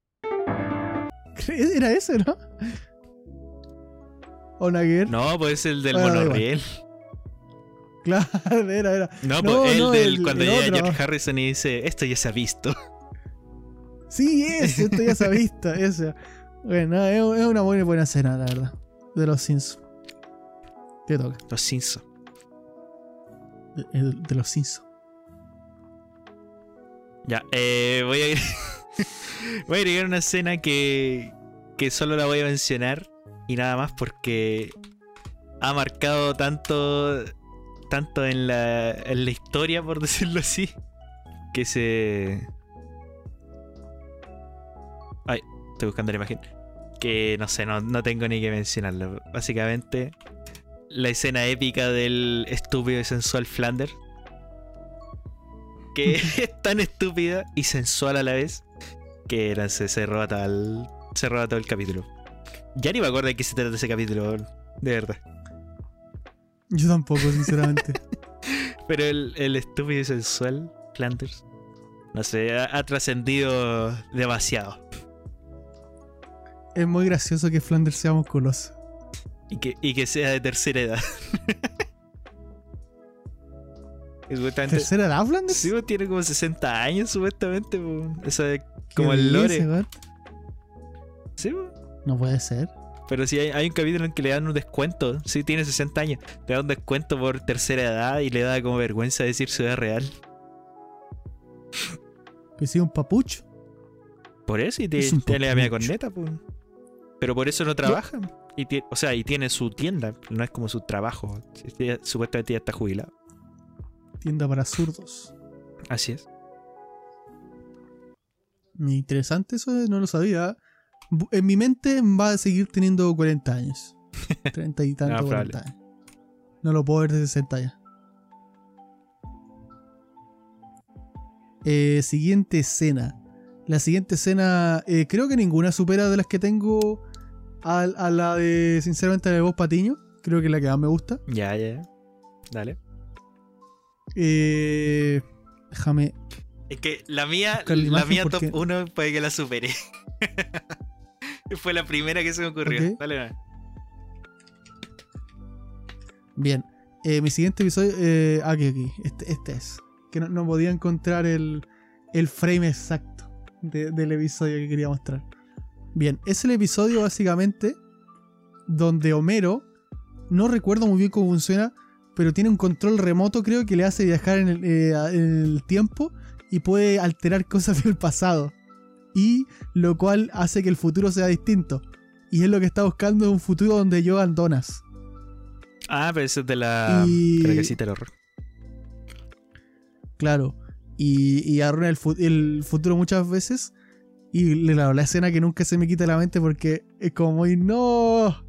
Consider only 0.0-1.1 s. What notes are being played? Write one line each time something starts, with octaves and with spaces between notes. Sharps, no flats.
A4
G4
F4
A1 G2 E3 E4
D4
D4
E4
D4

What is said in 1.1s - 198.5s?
Era ese, ¿no? O Naguer. No, pues el del da monorriel. Claro, era, era. No, No, pues el no, del el- cuando el llega otro. George Harrison y dice, esto ya se ha visto. Sí, ese, esto ya se ha visto, ese. Bueno, no, es, es una buena, buena escena, la verdad. De los Simpsons. ¿Qué toca? Los Simpsons. De los Simpsons. Ya, eh, voy a ir. voy a agregar una escena que. que solo la voy a mencionar. Y nada más porque. ha marcado tanto. Tanto en la. en la historia, por decirlo así. Que se. Ay, estoy buscando la imagen. Que no sé, no, no tengo ni que mencionarlo. Básicamente. La escena épica del estúpido y sensual Flanders que es tan estúpida y sensual a la vez que era, se, se roba todo el, se roba todo el capítulo. Ya ni me acuerdo de qué se trata ese capítulo, de verdad. Yo tampoco, sinceramente. Pero el, el estúpido y sensual Flanders, no sé, ha, ha trascendido demasiado. es muy gracioso que Flanders sea musculoso. Y que, y que sea de tercera edad. ¿Tercera edad, Flanders? Sí, pues, tiene como 60 años supuestamente. pues. Eso es ¿Qué como el lore. Sí, pues. No puede ser. Pero sí, hay, hay un capítulo en que le dan un descuento. Sí, tiene 60 años. Le dan un descuento por tercera edad y le da como vergüenza decir su edad real. Que sea un papucho. Por eso, y te, Es un te le da media corneta, pues. Pero por eso no trabaja. Y o sea, y tiene su tienda. No es como su trabajo. Ya- Supuestamente ya está jubilado. Tienda para zurdos. Así es. Interesante eso, eh, no lo sabía. En mi mente va a seguir teniendo 40 años. 30 y tanto, probable. 40 años. No lo puedo ver de 60 ya. Eh, siguiente escena. La siguiente escena, eh, creo que ninguna supera de las que tengo a, a la de, sinceramente, la de Vos Patiño. Creo que es la que más me gusta. Ya, ya, ya. Dale. Eh, déjame. Es que la mía, la la mía porque- top 1 puede que la supere. Fue la primera que se me ocurrió. Dale, dale. Bien. Eh, mi siguiente episodio. Eh, aquí, aquí. Este, este es. Que no, no podía encontrar el, el frame exacto de- del episodio que quería mostrar. Bien, es el episodio básicamente donde Homero. No recuerdo muy bien cómo funciona. Pero tiene un control remoto, creo, que le hace viajar en el, eh, a- en el tiempo y puede alterar cosas del pasado. Y lo cual hace que el futuro sea distinto. Y es lo que está buscando un futuro donde llogan donas. Ah, pero eso es de la, Y- la casita del horror. Claro. Y, y arruina el, fu- el futuro muchas veces. Y la, la escena que nunca se me quita la mente porque es como muy no.